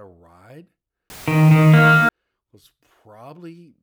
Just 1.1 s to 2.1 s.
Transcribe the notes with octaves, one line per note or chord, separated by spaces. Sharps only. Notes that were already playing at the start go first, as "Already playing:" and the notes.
D#3
D#3
A#3